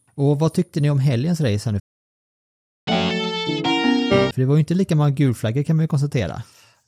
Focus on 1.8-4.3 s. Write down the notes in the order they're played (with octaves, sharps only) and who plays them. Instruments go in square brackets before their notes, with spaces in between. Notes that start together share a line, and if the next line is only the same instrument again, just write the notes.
[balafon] F3 E5 G5 [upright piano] F#3 A3 [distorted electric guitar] C#4 F#5
[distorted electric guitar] A4
[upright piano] D3 E3
[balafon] C#4 E4 [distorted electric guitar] A#4 [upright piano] F#5
[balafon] B3 C#4
[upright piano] C2 [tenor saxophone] G3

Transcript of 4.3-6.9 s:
För det var ju inte lika många gulflaggor kan man ju konstatera.